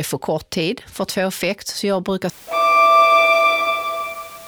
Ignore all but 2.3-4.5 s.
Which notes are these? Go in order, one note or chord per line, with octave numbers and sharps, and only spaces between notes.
E5 D6